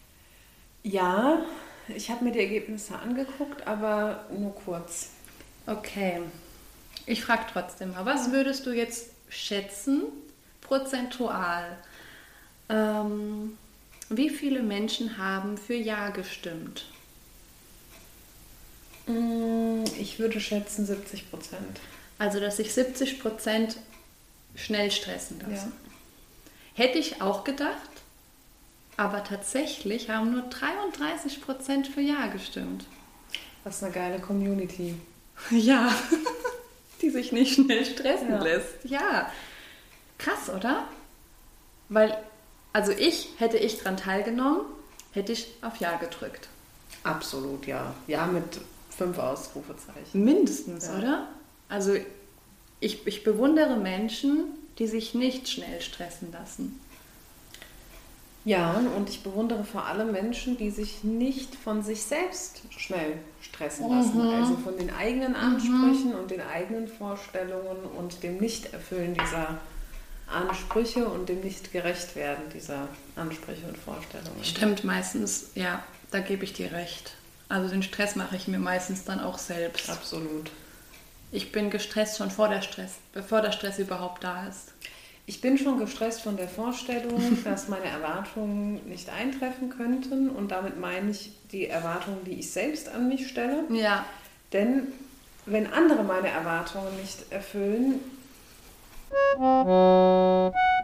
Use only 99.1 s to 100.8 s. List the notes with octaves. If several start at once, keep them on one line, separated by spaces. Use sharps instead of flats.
C#5
C4
F#3
F#5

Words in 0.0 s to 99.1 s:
Ja, ich habe mir die Ergebnisse angeguckt, aber nur kurz. Okay. Ich frage trotzdem mal, was würdest du jetzt schätzen, prozentual? Ähm, wie viele Menschen haben für Ja gestimmt? Mm, Ich würde schätzen 70 Prozent. Also, dass sich 70 Prozent schnell stressen lassen. Hätte ich auch gedacht, aber tatsächlich haben nur 33 Prozent für Ja gestimmt. Was eine geile Community. Ja, die sich nicht schnell stressen Ja. lässt. Ja, krass, oder? Weil, also ich, hätte ich dran teilgenommen, hätte ich auf Ja gedrückt. Absolut, ja. Ja, mit fünf Ausrufezeichen. Mindestens, Ja. oder? Also ich, ich bewundere Menschen, die sich nicht schnell stressen lassen. Ja, und ich bewundere vor allem Menschen, die sich nicht von sich selbst schnell stressen lassen. Also von den eigenen Ansprüchen und den eigenen Vorstellungen und dem Nichterfüllen dieser Ansprüche und dem nicht gerecht werden dieser Ansprüche und Vorstellungen. Stimmt meistens, ja, da gebe ich dir recht. Also den Stress mache ich mir meistens dann auch selbst. Absolut. Ich bin gestresst schon vor der Stress, bevor der Stress überhaupt da ist. Ich bin schon gestresst von der Vorstellung, dass meine Erwartungen nicht eintreffen könnten. Und damit meine ich die Erwartungen, die ich selbst an mich stelle. Ja, Denn wenn andere meine Erwartungen nicht erfüllen,